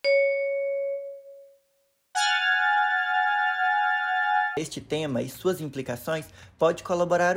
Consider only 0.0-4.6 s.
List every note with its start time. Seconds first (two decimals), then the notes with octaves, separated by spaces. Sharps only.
0.04 C#5
2.15 F#5 G#5 F6 A6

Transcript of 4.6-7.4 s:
este tema e suas implicações pode colaborar